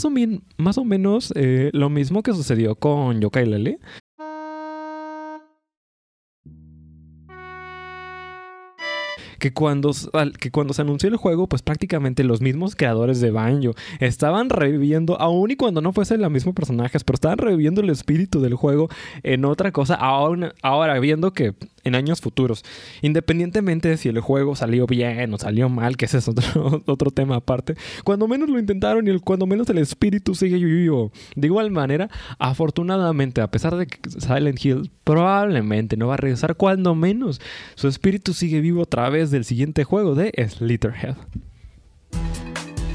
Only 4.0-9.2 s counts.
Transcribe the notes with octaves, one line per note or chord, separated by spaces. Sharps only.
D#4
D#2
F#4
E4 D5 B5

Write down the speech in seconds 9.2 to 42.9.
que cuando, que cuando se anunció el juego, pues prácticamente los mismos creadores de Banjo estaban reviviendo, aún y cuando no fuesen los mismos personajes, pero estaban reviviendo el espíritu del juego en otra cosa, ahora, ahora viendo que en años futuros. Independientemente de si el juego salió bien o salió mal, que ese es otro, otro tema aparte, cuando menos lo intentaron y cuando menos el espíritu sigue vivo. De igual manera, afortunadamente, a pesar de que Silent Hill probablemente no va a regresar, cuando menos su espíritu sigue vivo a través del siguiente juego de Slitterhead.